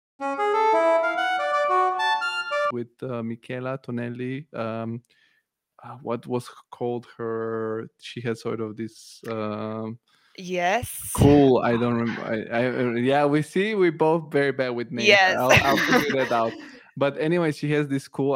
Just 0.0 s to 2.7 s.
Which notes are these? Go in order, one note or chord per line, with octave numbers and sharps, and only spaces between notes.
C#4
G#4
A4
E4
F5
F#5
D5
D5
F#4
A5
F6
D5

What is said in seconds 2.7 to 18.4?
with uh, Michela Tonelli. Um, uh, what was called her? She had sort of this. Um, yes. Cool. I don't remember. I, I, yeah, we see we both very bad with names. Yes. I'll, I'll figure that out. But anyway, she has this cool.